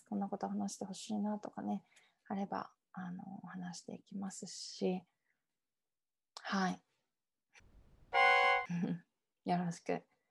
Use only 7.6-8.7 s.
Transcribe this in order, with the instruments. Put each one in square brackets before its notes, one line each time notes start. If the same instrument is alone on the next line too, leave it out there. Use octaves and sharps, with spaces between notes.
[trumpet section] B4 C#5 F#5 [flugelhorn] G5 [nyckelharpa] C6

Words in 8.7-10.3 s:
よろしく。